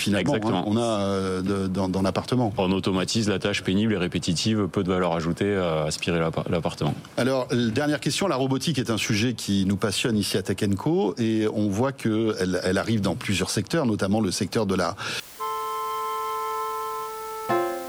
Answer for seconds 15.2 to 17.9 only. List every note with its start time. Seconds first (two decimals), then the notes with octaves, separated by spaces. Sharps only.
15.39 A4 C6
17.49 C4 F4 C#5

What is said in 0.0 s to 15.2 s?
finalement. Exactement. on a euh, dans, dans l'appartement. On automatise la tâche pénible et répétitive, peu de valeur ajoutée à aspirer l'appartement. Alors dernière question, la robotique est un sujet qui nous passionne ici à Tech Co et on voit que elle, elle, arrive dans plusieurs secteurs, notamment le secteur de la